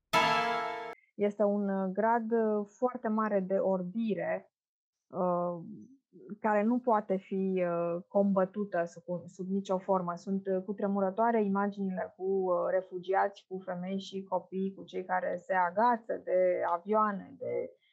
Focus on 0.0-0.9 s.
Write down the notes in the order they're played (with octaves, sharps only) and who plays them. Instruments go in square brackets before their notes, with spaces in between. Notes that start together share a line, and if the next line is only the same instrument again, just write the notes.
[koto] A#3 E4 A4 F5 G#5 A5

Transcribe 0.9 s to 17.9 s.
Este un grad foarte mare de orbire care nu poate fi uh, combătută sub, sub nicio formă. Sunt uh, cu tremurătoare imaginile cu uh, refugiați, cu femei și copii, cu cei care se agață de avioane, de